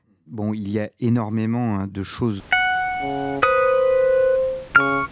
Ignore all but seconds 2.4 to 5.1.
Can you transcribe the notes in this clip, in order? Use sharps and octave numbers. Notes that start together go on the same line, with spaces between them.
F#5
C#3
B4 C5 D#6
C#3 C#6 F6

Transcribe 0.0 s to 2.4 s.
Bon, il y a énormément hein, de choses.